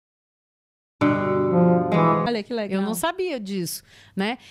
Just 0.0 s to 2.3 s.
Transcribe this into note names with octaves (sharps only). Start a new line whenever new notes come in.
G2 B2 D3
F3
E3 G#3 B3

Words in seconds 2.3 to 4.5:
Olha que legal. Eu não sabia disso, né?